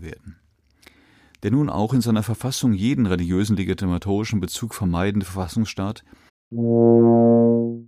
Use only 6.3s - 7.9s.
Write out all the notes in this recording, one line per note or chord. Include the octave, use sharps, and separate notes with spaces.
A#2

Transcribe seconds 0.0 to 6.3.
werden. Der nun auch in seiner Verfassung jeden religiösen legitimatorischen Bezug vermeidende Verfassungsstaat